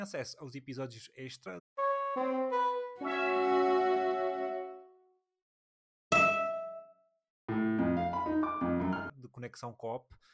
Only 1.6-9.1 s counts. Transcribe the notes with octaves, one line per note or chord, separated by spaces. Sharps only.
C#5
C4
B4
C#4 F#4 E5
E5
A2
F2
F5
B5
D#4
D6
F2
F#2
F6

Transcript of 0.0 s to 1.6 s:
acesso aos episódios extra